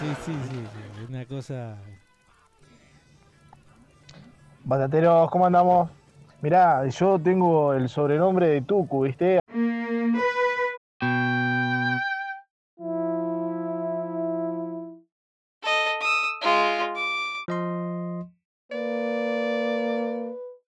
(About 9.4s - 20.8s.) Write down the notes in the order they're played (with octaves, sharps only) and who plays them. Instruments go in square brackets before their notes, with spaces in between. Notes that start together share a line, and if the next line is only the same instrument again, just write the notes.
[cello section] A#3
B4
[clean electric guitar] B2 [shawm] G5
[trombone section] F3 E4
[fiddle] A4 D#5
D#6 E6
G#3 F4
D6
[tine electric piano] F3 D#5 C6
[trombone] A#3 [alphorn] B4 [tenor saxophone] D5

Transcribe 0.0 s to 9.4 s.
Sí, sí, sí, sí, una cosa... Batateros, ¿cómo andamos? Mirá, yo tengo el sobrenombre de Tucu, ¿viste?